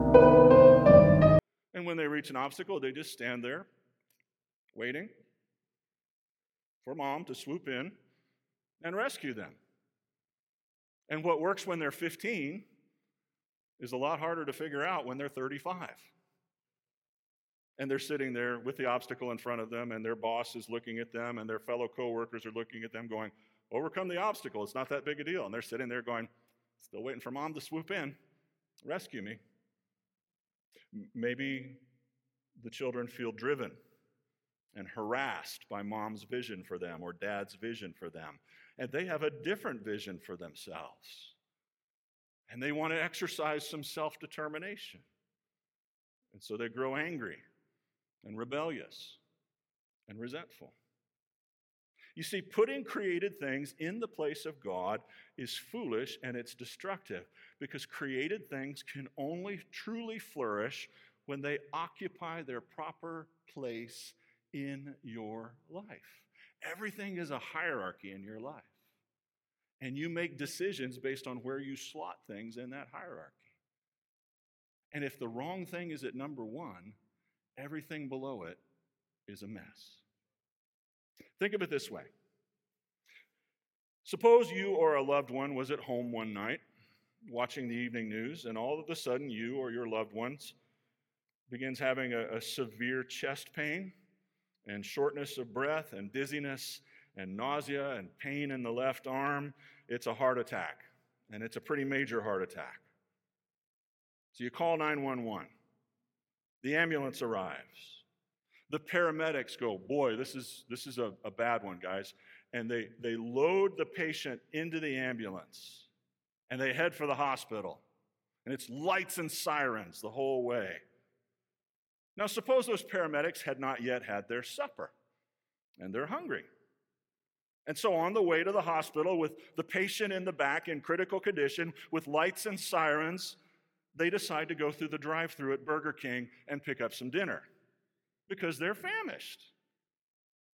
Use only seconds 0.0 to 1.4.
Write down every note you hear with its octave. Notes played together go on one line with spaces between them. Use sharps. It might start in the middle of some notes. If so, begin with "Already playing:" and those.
Already playing: C2 C3 D#3 B3 D#4
B4
C5
G#1 G2 D#3 G3 D4 D5
D#5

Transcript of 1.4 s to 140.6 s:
And when they reach an obstacle, they just stand there waiting for mom to swoop in and rescue them. And what works when they're 15 is a lot harder to figure out when they're 35 and they're sitting there with the obstacle in front of them and their boss is looking at them and their fellow coworkers are looking at them going overcome the obstacle. It's not that big a deal. And they're sitting there going still waiting for mom to swoop in. Rescue me. Maybe the children feel driven and harassed by mom's vision for them or dad's vision for them and they have a different vision for themselves. And they want to exercise some self-determination. And so they grow angry and rebellious and resentful. You see, putting created things in the place of God is foolish and it's destructive because created things can only truly flourish when they occupy their proper place in your life. Everything is a hierarchy in your life, and you make decisions based on where you slot things in that hierarchy. And if the wrong thing is at number one, everything below it is a mess. Think of it this way Suppose you or a loved one was at home one night watching the evening news, and all of a sudden you or your loved ones begins having a, a severe chest pain and shortness of breath and dizziness and nausea and pain in the left arm. It's a heart attack, and it's a pretty major heart attack. So you call 911. The ambulance arrives. The paramedics go, Boy, this is, this is a, a bad one, guys. And they, they load the patient into the ambulance and they head for the hospital. And it's lights and sirens the whole way. Now, suppose those paramedics had not yet had their supper and they're hungry. And so, on the way to the hospital with the patient in the back in critical condition, with lights and sirens, they decide to go through the drive through at Burger King and pick up some dinner because they're famished.